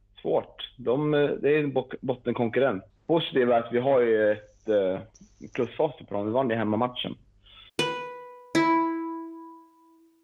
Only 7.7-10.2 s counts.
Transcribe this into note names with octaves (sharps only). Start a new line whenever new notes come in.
B4
E4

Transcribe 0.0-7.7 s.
svårt. De, det är en bottenkonkurrent. Positivt är att vi har ju ett eh, plusfacit på dem. Vi vann ju hemmamatchen.